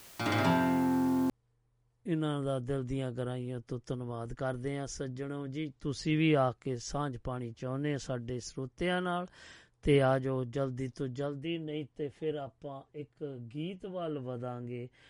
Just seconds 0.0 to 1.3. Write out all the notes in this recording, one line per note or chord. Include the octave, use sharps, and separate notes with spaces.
A#2
G#2
A#2
C3
F2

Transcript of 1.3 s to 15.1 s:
ਇਹਨਾਂ ਦਾ ਦਿਲ ਦੀਆਂ ਗਰਾਈਆਂ ਤੋਂ ਧੰਨਵਾਦ ਕਰਦੇ ਆ ਸੱਜਣੋ ਜੀ। ਤੁਸੀਂ ਵੀ ਆ ਕੇ ਸਾਂਝ ਪਾਣੀ ਚਾਹੁੰਦੇ ਆ ਸਾਡੇ ਸਰੋਤਿਆਂ ਨਾਲ ਤੇ ਆ ਜਾਓ ਜਲਦੀ ਤੋਂ ਜਲਦੀ, ਨਹੀਂ ਤੇ ਫਿਰ ਆਪਾਂ ਇੱਕ ਗੀਤ ਵੱਲ ਵਧਾਂਗੇ।